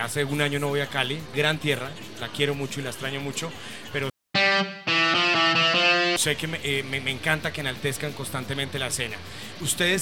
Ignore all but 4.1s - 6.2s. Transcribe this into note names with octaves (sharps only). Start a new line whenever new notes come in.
G3
E3
F3
E3
E3
F3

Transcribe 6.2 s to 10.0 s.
sé que me, eh, me- me encanta que enaltezcan constantemente la escena. ¿Ustedes